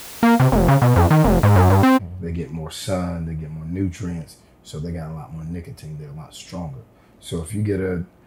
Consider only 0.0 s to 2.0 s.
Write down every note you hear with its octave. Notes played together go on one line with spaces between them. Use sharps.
A#3
C3
F1
C#3
B2
F2
D#3
F1
G#2
F#2
G2
C4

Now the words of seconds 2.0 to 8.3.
they get more sun, they get more nutrients, so they got a lot more nicotine. They're a lot stronger. So if you get a